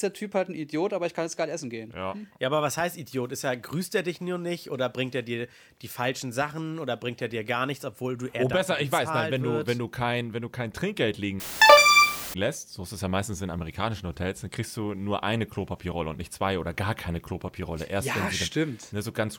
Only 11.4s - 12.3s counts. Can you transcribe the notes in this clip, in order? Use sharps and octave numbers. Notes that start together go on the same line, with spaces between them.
A5
D5
D6